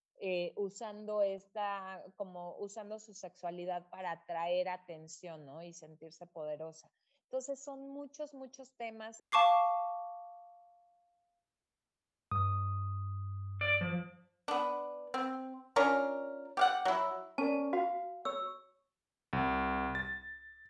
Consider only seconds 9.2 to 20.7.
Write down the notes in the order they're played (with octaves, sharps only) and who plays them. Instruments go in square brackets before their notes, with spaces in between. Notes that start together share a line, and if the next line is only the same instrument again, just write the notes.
[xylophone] F5 A5 C#6 D6 C7
[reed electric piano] G2 D#6
[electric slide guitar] D5
F3
[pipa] B3 D4
C4
C#4 D4 F4 A#4
G4 F5 F#5
F#3 E4
[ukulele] C#4 A#4 D5 [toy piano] A5
[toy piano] F#4 [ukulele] F5
[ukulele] C#5 [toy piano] E6
[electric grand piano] C2
A6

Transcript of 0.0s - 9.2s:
eh, usando esta, como usando su sexualidad para atraer atención, ¿no? Y sentirse poderosa. Entonces son muchos, muchos temas.